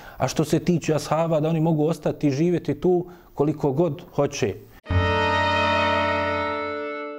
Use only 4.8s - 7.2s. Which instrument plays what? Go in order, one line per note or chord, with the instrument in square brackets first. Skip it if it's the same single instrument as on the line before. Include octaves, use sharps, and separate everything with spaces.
[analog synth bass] F#2 [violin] A3 A#5 [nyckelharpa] D4 A4 [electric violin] D#5